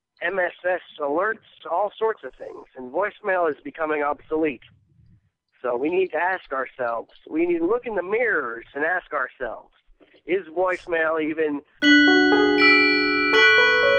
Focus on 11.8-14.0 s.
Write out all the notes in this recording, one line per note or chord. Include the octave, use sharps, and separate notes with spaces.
D4 F#6 B6 F#7
F#4
G#4
E6 B6 D7
A4 C#6 F#6 B6 D7 F#7
B4
C#5